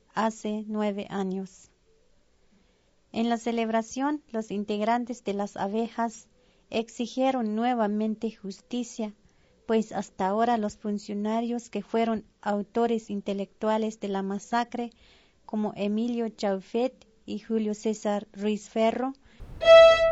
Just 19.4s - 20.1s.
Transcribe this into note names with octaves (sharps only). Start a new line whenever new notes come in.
E5